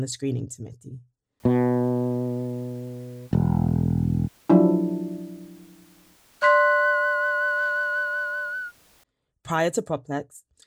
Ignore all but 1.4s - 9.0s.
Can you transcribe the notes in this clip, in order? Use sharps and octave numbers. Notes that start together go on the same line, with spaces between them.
B2
E1
F3 F#3 D4 E4
D5 C6 F#6 B6